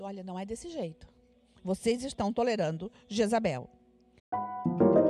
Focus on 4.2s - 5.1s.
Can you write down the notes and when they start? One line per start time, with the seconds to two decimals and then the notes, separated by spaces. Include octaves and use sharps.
4.32 F#5 B5
4.65 F3
4.80 E3 G3 A#3 F4 A#4 C#5
4.96 D#4 E4 G4 C5 D5 D#5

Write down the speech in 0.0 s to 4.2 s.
Olha, não é desse jeito. Vocês estão tolerando Jezabel.